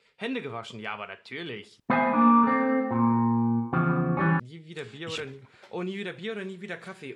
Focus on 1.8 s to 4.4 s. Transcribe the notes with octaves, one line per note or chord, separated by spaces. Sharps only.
A3 B3 C5 E5 G#5
A#3 D4
A3 C4
A#2
E2 C#3 F3
E3 G3 C#4